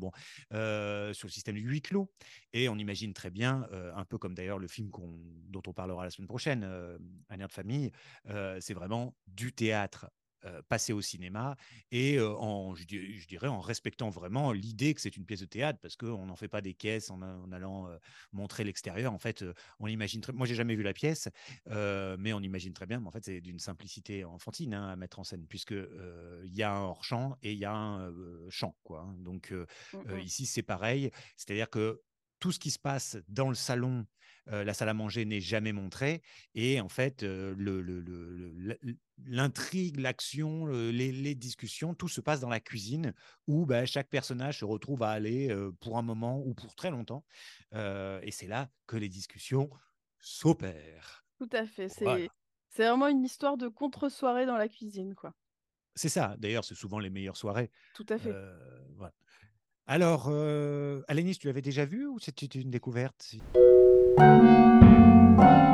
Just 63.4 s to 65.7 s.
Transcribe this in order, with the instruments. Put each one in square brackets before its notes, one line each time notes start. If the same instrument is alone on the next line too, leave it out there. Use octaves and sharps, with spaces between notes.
[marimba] F#4 B4 D#5
[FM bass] D3 [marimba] A3 F#4 G6 [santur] F#5 A#5
[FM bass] A#3 [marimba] D#4 A#4
[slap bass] F#2 F#3 A3
[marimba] D#3 C#4 A#5 [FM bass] G3 [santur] C4 F5 F#5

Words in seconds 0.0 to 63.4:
Bon, sur le système du huis clos. Et on imagine très bien, un peu comme d'ailleurs le film dont on parlera la semaine prochaine, Un air de famille. c'est vraiment du théâtre euh, passé au cinéma et euh, en, je, di- je dirais en respectant vraiment l'idée que c'est une pièce de théâtre parce qu'on n'en fait pas des caisses en, en allant euh, montrer l'extérieur. En fait, on imagine très... Moi, j'ai jamais vu la pièce, mais on imagine très bien. Mais en fait, c'est d'une simplicité enfantine hein, à mettre en scène puisque il y a un hors champ et il y a un champ, quoi. hein. Donc euh, mm, euh, mm. ici, c'est pareil. C'est-à-dire que tout ce qui se passe dans le salon, euh, la salle à manger n'est jamais montré. Et en fait, euh, le- le- le- le- l- l'intrigue, l'action, le- les, les discussions, tout se passe dans la cuisine où bah, chaque personnage se retrouve à aller euh, pour un moment ou pour très longtemps. Et c'est là que les discussions s'opèrent. Tout à fait. C'est Voilà. vraiment une histoire de contre-soirée dans la cuisine, quoi. C'est ça. D'ailleurs, c'est souvent les meilleures soirées. Tout à fait. Euh, voilà. Alors, euh, Alénis, tu l'avais déjà vu ou c'était une découverte